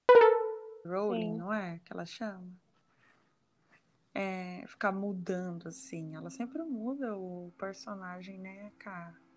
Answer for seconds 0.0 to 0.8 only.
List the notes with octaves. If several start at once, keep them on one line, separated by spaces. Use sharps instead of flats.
B4
A#4
A4